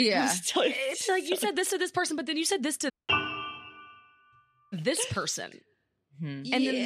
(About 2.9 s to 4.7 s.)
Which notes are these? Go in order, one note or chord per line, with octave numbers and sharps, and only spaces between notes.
D6 F#6 D7 E7 F7 G7